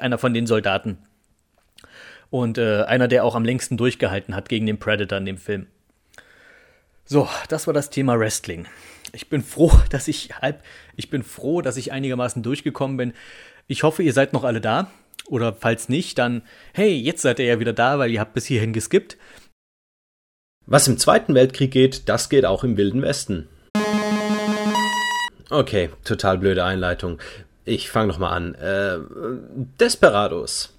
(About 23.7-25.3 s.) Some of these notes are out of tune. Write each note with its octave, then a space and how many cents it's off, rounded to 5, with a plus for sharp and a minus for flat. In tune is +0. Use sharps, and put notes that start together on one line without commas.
G#3 +20
B5 -35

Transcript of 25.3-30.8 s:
Okay, total blöde Einleitung. Ich fange nochmal an. Äh, Desperados.